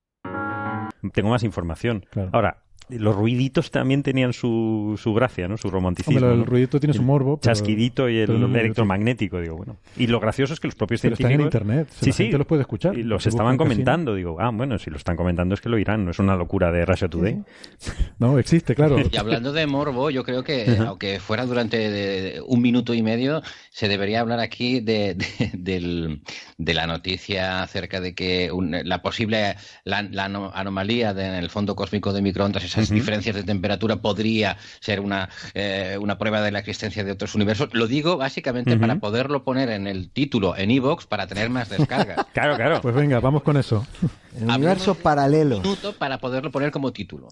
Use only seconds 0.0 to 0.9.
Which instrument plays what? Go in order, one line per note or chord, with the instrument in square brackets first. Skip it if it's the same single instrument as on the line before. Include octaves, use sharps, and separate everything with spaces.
[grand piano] F#2
[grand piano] G#2 [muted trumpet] C#4
[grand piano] G#2
A2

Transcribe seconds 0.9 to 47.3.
tengo más información. Claro. Ahora, los ruiditos también tenían su, su gracia, ¿no? Su romanticismo. Hombre, el ¿no? ruidito tiene su morbo. pero- chasquidito y el electromagnético, digo, bueno. Y lo gracioso es que los propios Pero está en científicos... internet, Sí, la sí. gente los puede escuchar. Y los estaban comentando, digo, ah, bueno, si lo están comentando es que lo irán, no es una locura de Russia Today. No, existe, claro. Y hablando de morbo, yo creo que, eh, aunque fuera durante de- de un minuto y medio, se debería hablar aquí de, de- del- de la noticia acerca de que un- la posible la, la ano- anomalía de- en el fondo cósmico de microondas, esas diferencias de temperatura, podría ser una, eh, una prueba de la existencia de otros universos. Lo digo básicamente para poderlo poner en el título, en iVoox, para tener más descargas. Claro, claro. Pues venga, vamos con eso. El universo paralelo. Un minuto para poderlo poner como título.